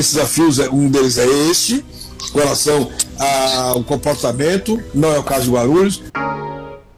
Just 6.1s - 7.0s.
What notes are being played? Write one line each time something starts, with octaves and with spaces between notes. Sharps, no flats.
D2 C#4 G#4 A#4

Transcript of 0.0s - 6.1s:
esses desafios, é, um deles é este, com relação ao comportamento, não é o caso de Guarulhos.